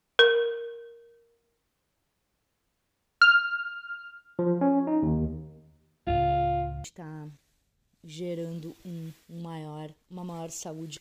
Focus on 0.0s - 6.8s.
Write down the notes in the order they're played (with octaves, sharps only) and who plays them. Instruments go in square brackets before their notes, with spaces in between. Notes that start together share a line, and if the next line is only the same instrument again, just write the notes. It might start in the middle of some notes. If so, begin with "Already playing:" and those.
[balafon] A#4
[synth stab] F6
[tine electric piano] F3
C#4
D#4
D#2
[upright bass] C#2 A2 [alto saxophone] F4